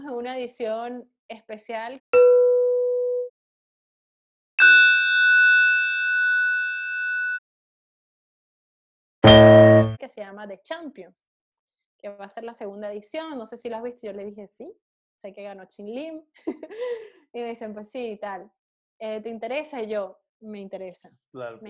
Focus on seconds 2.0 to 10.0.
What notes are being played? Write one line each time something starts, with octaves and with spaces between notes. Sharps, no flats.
B4
F#6 G6 E7
A2 D#5 G7